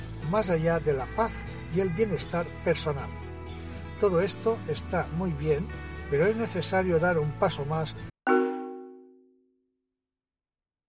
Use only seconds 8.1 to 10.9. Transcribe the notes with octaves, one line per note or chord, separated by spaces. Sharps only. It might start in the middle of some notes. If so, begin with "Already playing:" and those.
C4 D#4 F#4 A#4